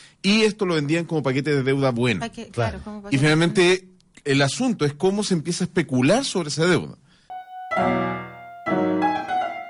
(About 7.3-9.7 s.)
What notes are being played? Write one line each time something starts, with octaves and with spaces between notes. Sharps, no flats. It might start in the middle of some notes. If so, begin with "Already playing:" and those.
Already playing: F#5
E5
E2 B2 F#3 F5
G#2 D#3 F#3 E5
G#5
G5
F#5
F5